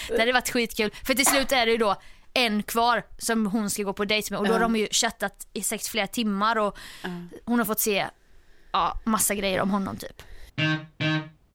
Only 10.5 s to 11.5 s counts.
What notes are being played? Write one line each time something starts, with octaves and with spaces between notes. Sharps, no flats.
D#3
D#3